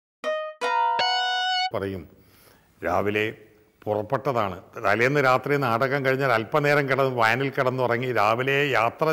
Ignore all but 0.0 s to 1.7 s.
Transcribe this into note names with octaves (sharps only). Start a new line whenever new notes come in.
D#5
B4 F5 A#5
F#5